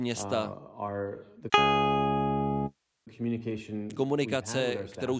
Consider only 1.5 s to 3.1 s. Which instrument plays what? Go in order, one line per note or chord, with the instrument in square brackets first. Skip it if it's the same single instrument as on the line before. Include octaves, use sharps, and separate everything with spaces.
[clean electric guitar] C#2 G#4